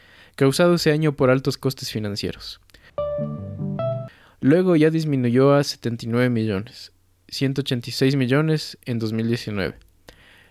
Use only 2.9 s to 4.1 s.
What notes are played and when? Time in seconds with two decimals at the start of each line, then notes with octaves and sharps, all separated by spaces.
2.98 D2 D5
3.18 D3 A3
3.38 G2
3.59 D3 G3
3.79 B2 E5